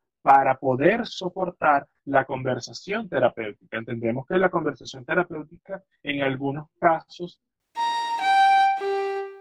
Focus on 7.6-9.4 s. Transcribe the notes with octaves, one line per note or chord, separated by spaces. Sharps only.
A#5
G5
G4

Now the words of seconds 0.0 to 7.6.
para poder soportar la conversación terapéutica. Entendemos que la conversación terapéutica en algunos casos